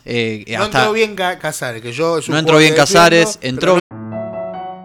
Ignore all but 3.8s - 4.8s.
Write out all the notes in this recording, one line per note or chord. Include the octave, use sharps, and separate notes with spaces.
A2
F#3 E5
F#3 E5
F#3 F#5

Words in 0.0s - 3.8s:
eh, No hasta- entró bien Ca- Casares, que yo no entró bien Casares, entró no